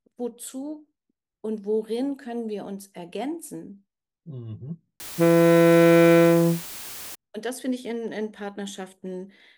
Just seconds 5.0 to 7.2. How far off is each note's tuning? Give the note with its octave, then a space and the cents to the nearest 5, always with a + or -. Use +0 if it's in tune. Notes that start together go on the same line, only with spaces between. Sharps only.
E3 +35